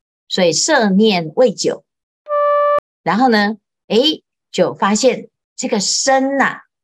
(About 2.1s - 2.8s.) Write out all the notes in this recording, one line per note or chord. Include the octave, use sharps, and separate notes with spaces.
D5